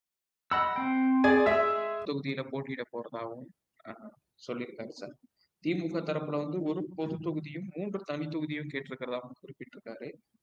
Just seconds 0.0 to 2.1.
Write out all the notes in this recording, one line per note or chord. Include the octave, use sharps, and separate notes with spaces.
D#5 F#5 B5 E6
C4 G5
G#4 D5 G#5
G#3 G#4 E5 E6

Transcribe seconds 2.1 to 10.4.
தொகுதியில போட்டியிட போறதாகவும் சொல்லியிருக்காரு சார். திமுக தரப்புல வந்து ஒரு பொது தொகுதியும் மூன்று தனி தொகுதியும் கேட்டிருக்கிறதாகவும் குறிப்பிட்டிருக்காரு.